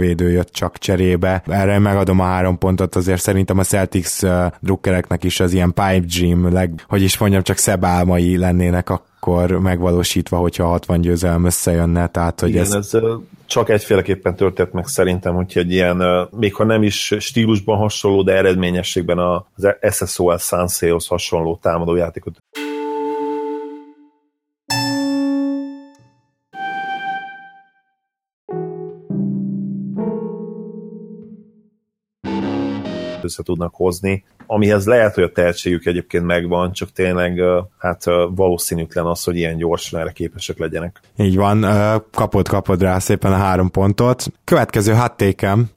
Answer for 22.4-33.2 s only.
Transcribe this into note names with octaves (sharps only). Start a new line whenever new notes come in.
D4 A4
C#4 A5
G5
E3 F#4 G#4
C#3 E3 F#3 G3 D#4
F3 G#3 A3 G#4 A#4
C2 F#2 A4
C#2 G#2
F1 F#2 D#5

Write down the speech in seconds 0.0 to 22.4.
védő jött csak cserébe. Erre megadom a három pontot, azért szerintem a Celtics drukkereknek is az ilyen pipe dream, leg, hogy is mondjam, csak szebb álmai lennének a akkor megvalósítva, hogyha 60 győzelem összejönne, tehát hogy Igen, ez... ez csak egyféleképpen történt meg szerintem, hogy egy ilyen, még ha nem is stílusban hasonló, de eredményességben az SSOL Sanseos hasonló támadójátékot